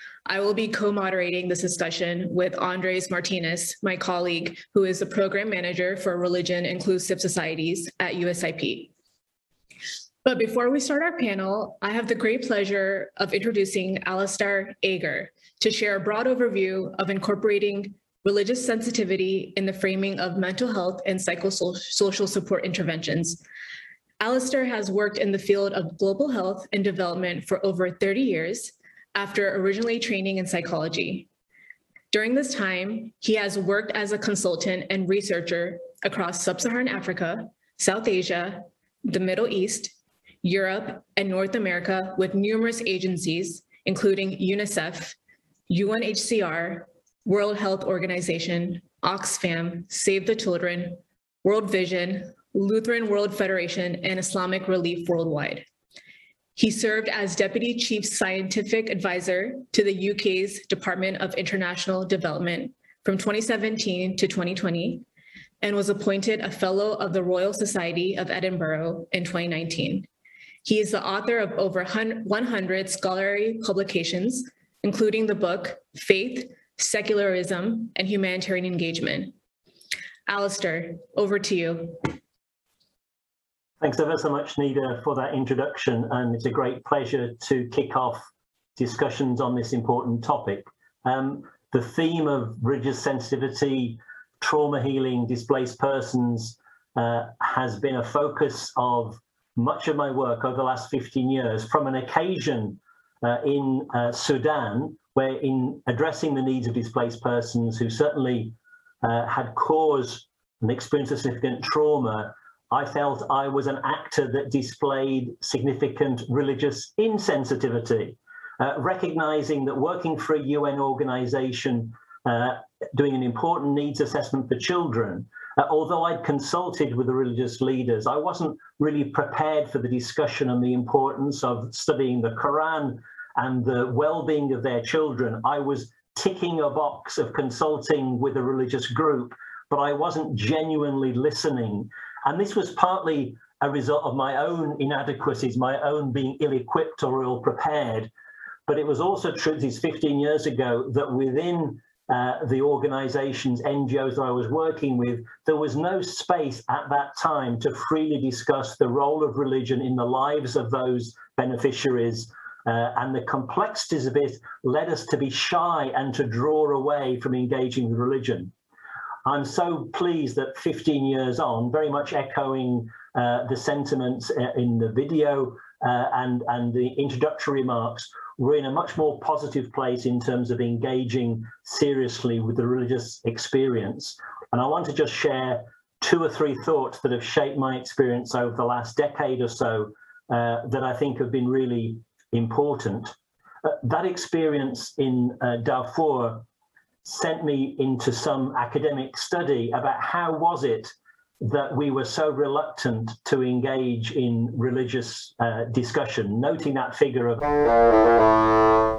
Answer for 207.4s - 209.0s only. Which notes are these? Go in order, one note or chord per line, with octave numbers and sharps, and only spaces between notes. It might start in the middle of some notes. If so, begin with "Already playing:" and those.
D3
A#2
A2
A#2
A2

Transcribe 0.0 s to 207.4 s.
I will be co-moderating this discussion with Andres Martinez, my colleague, who is the program manager for religion inclusive societies at USIP. But before we start our panel, I have the great pleasure of introducing Alistair Ager to share a broad overview of incorporating religious sensitivity in the framing of mental health and psychosocial support interventions. Alistair has worked in the field of global health and development for over 30 years after originally training in psychology. During this time, he has worked as a consultant and researcher across sub Saharan Africa, South Asia, the Middle East, Europe, and North America with numerous agencies, including UNICEF, UNHCR, World Health Organization, Oxfam, Save the Children, World Vision, Lutheran World Federation, and Islamic Relief Worldwide. He served as Deputy Chief Scientific Advisor to the UK's Department of International Development from 2017 to 2020 and was appointed a Fellow of the Royal Society of Edinburgh in 2019. He is the author of over 100 scholarly publications, including the book Faith, Secularism, and Humanitarian Engagement. Alistair, over to you. Thanks ever so much, Nida, for that introduction. And it's a great pleasure to kick off discussions on this important topic. Um, the theme of religious sensitivity, trauma healing, displaced persons uh, has been a focus of much of my work over the last 15 years from an occasion uh, in uh, Sudan, where in addressing the needs of displaced persons who certainly uh, had caused and experienced a significant trauma, I felt I was an actor that displayed significant religious insensitivity, uh, recognizing that working for a UN organization uh, doing an important needs assessment for children uh, although I'd consulted with the religious leaders, I wasn't really prepared for the discussion on the importance of studying the Quran and the well-being of their children. I was ticking a box of consulting with a religious group, but I wasn't genuinely listening. And this was partly a result of my own inadequacies, my own being ill-equipped or ill-prepared. But it was also true, these 15 years ago, that within uh, the organizations, NGOs that I was working with, there was no space at that time to freely discuss the role of religion in the lives of those beneficiaries. Uh, and the complexities of it led us to be shy and to draw away from engaging with religion. I'm so pleased that 15 years on, very much echoing uh, the sentiments uh, in the video uh, and, and the introductory remarks, we're in a much more positive place in terms of engaging seriously with the religious experience. And I want to just share two or three thoughts that have shaped my experience over the last decade or so uh, that I think have been really important. Uh, that experience in uh, Darfur sent me into some academic study about how was it that we were so reluctant to engage in religious uh, discussion, noting that figure of